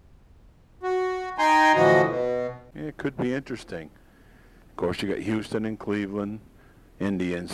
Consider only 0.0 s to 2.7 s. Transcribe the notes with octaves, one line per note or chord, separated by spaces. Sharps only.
F#4
D#4 G5 G#5 A#5 C6
A2 D3 E3 F3 F#4 D#5
B2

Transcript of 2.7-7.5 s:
it could be interesting. Of course, you got Houston and Cleveland, Indians.